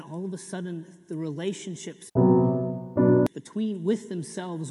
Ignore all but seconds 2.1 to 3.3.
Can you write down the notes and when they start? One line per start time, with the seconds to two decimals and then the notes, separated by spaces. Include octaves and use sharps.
2.15 C3 F#3 B3
2.96 B2 F#3 B3 D4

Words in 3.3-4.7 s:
between, with themselves,